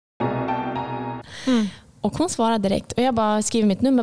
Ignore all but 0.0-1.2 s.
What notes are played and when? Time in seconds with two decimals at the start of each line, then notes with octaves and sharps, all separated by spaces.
0.20 C2 B2 G#3 G#5 A#5
0.48 G5 A5
0.75 G#5 A#5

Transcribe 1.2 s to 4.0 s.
Mm. Och hon svarade direkt och jag bara skriver mitt nummer.